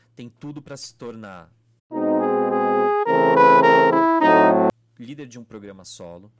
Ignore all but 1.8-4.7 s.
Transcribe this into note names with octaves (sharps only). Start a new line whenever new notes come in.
B2 G#3 C4 D#4
G#4
G#4
C#3 E3 A3 C4 A#4
B4
A#4
E4
A2 F#3 A3 C4 D#4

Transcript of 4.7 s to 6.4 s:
líder de um programa solo.